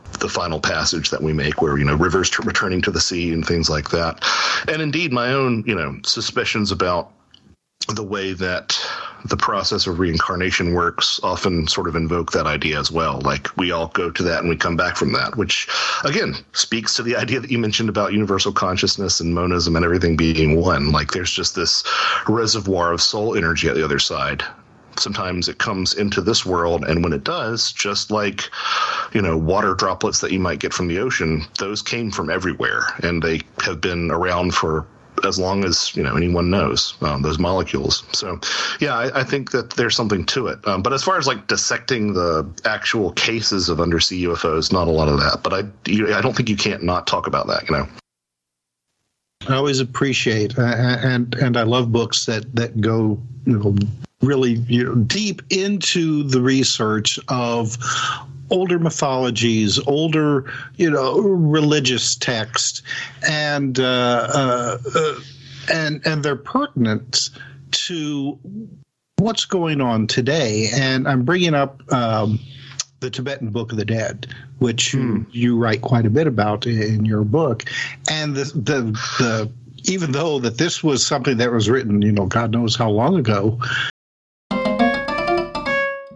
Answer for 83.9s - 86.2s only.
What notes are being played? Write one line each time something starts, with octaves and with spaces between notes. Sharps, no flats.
G3 C5
G#3
A#3 C#5
C#4
D4 D5
E4
F4
E4
D4
C#4 C#5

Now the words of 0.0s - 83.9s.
the final passage that we make, where you know rivers t- returning to the sea and things like that. And indeed, my own you know suspicions about the way that the process of reincarnation works often sort of invoke that idea as well. Like we all go to that and we come back from that, which again speaks to the idea that you mentioned about universal consciousness and monism and everything being one. Like there's just this reservoir of soul energy at the other side. Sometimes it comes into this world, and when it does, just like you know, water droplets that you might get from the ocean, those came from everywhere, and they have been around for as long as you know anyone knows um, those molecules. So, yeah, I, I, think that there's something to it. Um, but as far as like dissecting the actual cases of undersea UFOs, not a lot of that. But I, you, I don't think you can't not talk about that. You know. I always appreciate uh, and and I love books that that go you know really you know deep into the research of older mythologies, older, you know, religious texts, and uh, uh, uh, and and they're pertinent to what's going on today. And I'm bringing up. Um, the Tibetan Book of the Dead, which hmm. you write quite a bit about in your book, and the the the even though that this was something that was written, you know, God knows how long ago,